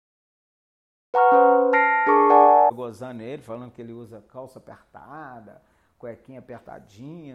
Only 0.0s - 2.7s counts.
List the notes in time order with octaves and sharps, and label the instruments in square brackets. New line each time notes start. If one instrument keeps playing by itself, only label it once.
[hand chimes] B4 F#5 A#5 C#6 F6
C#4 B4 C5
A5 F6 A#6 C7 D7
D4 G#4 A#4 A5 C#6 D6
A#4 D5 F#5 G#5 A5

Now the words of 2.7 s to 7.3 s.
gozando ele, falando que ele usa calça apertada, cuequinha apertadinha,